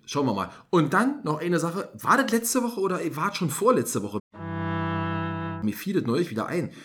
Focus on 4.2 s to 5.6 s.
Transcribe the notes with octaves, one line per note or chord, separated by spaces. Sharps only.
G2 E3